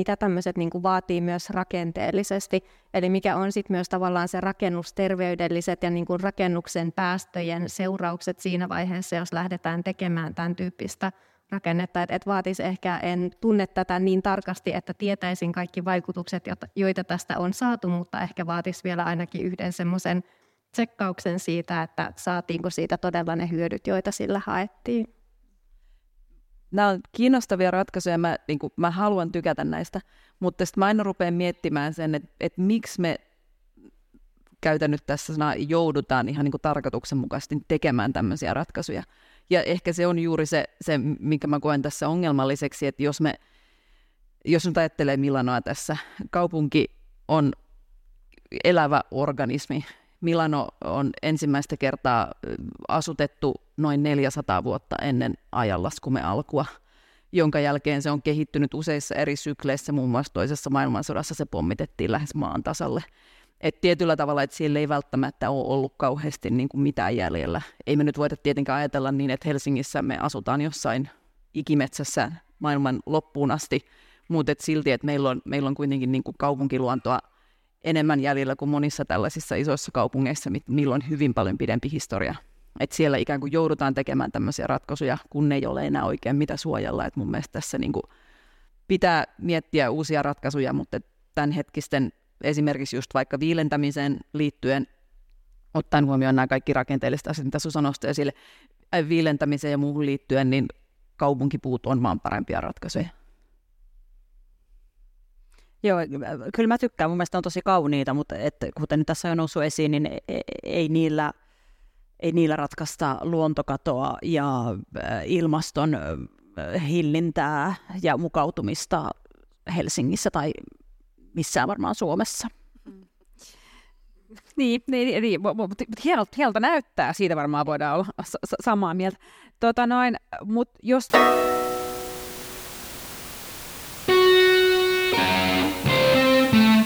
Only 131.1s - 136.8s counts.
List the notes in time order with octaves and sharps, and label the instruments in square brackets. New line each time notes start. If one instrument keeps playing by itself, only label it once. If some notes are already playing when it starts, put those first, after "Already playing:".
[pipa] B3 D#4 F#4 E5
[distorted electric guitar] F#4
C#4 A#4
C#2 C5
C4
A3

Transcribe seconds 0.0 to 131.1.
mitä tämmöiset niin kuin vaatii myös rakenteellisesti, eli mikä on sitten myös tavallaan se rakennusterveydelliset ja niin kuin rakennuksen päästöjen seuraukset siinä vaiheessa, jos lähdetään tekemään tämän tyyppistä rakennetta, että et vaatisi ehkä, en tunne tätä niin tarkasti, että tietäisin kaikki vaikutukset, joita tästä on saatu, mutta ehkä vaatisi vielä ainakin yhden semmoisen tsekkauksen siitä, että saatiinko siitä todella ne hyödyt, joita sillä haettiin. Nämä on kiinnostavia ratkaisuja, mä, niin kuin, mä haluan tykätä näistä, mutta sitten mä aina rupean miettimään sen, että, että miksi me käytän nyt tässä sanaa joudutaan ihan niin kuin tarkoituksenmukaisesti tekemään tämmöisiä ratkaisuja. Ja ehkä se on juuri se, se minkä mä koen tässä ongelmalliseksi, että jos me, jos nyt ajattelee Milanoa tässä, kaupunki on elävä organismi. Milano on ensimmäistä kertaa asutettu noin 400 vuotta ennen ajanlaskumme alkua, jonka jälkeen se on kehittynyt useissa eri sykleissä, muun muassa toisessa maailmansodassa se pommitettiin lähes maan tasalle. Et tietyllä tavalla, että siellä ei välttämättä ole ollut kauheasti niin kuin mitään jäljellä. Ei me nyt voida tietenkään ajatella niin, että Helsingissä me asutaan jossain ikimetsässä maailman loppuun asti, mutta et silti, että meillä on, meillä on kuitenkin niin kuin kaupunkiluontoa enemmän jäljellä kuin monissa tällaisissa isoissa kaupungeissa, millä on hyvin paljon pidempi historia. Et siellä ikään kuin joudutaan tekemään tämmöisiä ratkaisuja, kun ei ole enää oikein mitä suojella. Et mun mielestä tässä niin kuin pitää miettiä uusia ratkaisuja, mutta tämänhetkisten esimerkiksi just vaikka viilentämiseen liittyen, ottaen huomioon nämä kaikki rakenteelliset asiat, mitä Susa nosti esille, äh, viilentämiseen ja muuhun liittyen, niin kaupunkipuut on vaan parempia ratkaisuja. Joo, kyllä mä tykkään. Mun mielestä on tosi kauniita, mutta että, kuten nyt tässä on noussut esiin, niin ei, e, ei niillä, ei niillä ratkaista luontokatoa ja äh, ilmaston äh, hillintää ja mukautumista Helsingissä tai missään varmaan Suomessa. Mm. Niin, niin, niin mutta hienolta, hienolta näyttää, siitä varmaan voidaan olla samaa mieltä. Tota noin, mutta jos